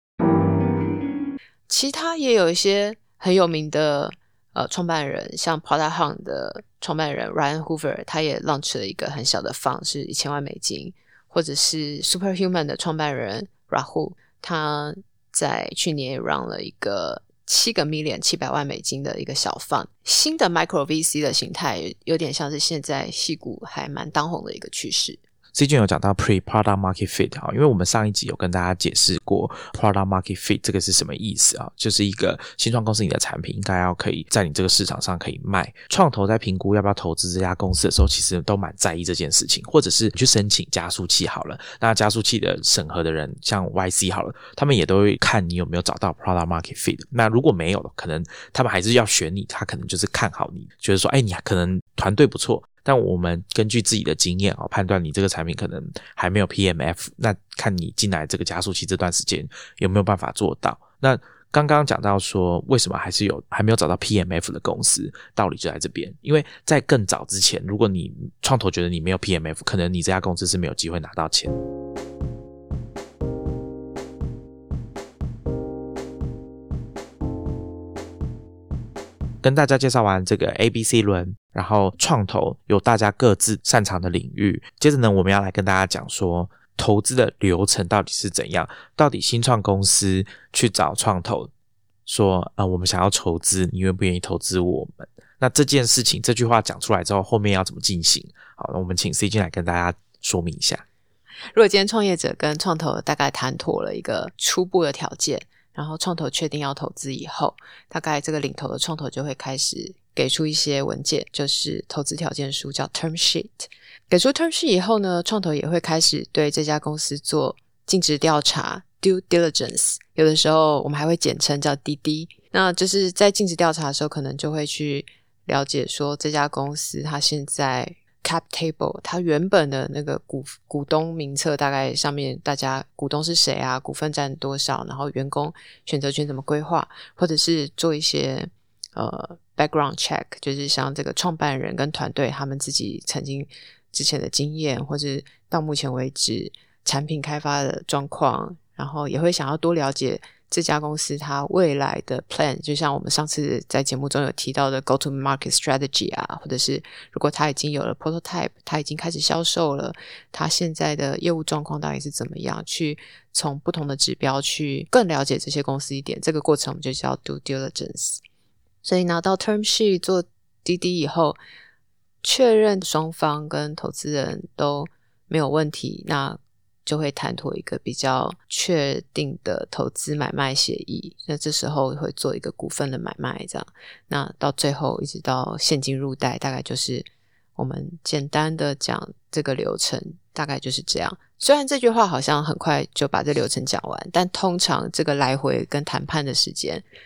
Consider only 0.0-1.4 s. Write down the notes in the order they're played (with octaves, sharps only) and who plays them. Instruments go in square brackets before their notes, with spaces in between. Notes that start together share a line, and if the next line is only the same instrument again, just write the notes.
[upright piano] G2 E3 A#3 C#4 G4 [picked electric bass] F#3
[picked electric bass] G3
B3
D4
C#4